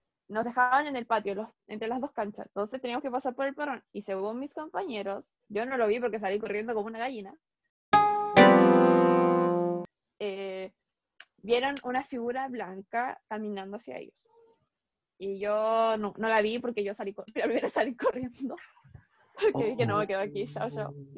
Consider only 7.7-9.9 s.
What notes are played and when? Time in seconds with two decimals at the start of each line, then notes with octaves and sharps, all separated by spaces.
7.93 G#4
8.37 F3 G3 B3 C4 B4 D5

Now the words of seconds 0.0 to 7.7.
nos dejaban en el patio, los, entre las dos canchas. Entonces teníamos que pasar por el perrón. Y según mis compañeros, yo no lo vi porque salí corriendo como una gallina,